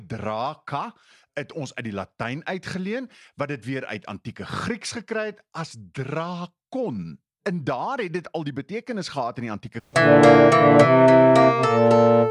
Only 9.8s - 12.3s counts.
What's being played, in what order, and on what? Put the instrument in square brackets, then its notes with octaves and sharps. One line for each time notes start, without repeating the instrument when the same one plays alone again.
[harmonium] A#2 D3 [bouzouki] E3
[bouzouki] A#3
[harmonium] A#2 D3 [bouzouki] E3
[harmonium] C3 [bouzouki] E3
[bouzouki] E3
A#3
[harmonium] C3
[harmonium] A#2 [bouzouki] A4
[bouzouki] A4